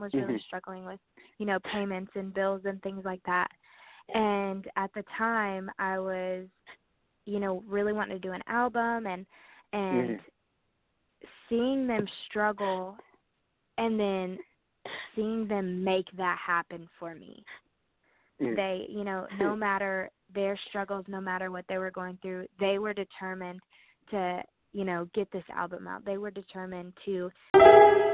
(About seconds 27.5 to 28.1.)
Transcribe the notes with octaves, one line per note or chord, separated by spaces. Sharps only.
G4
E5
G#4